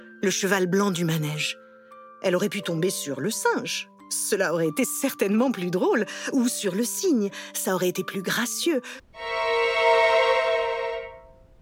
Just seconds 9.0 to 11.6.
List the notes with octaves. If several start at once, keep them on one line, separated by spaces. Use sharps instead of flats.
A#4 C5 E5 A#5 C#6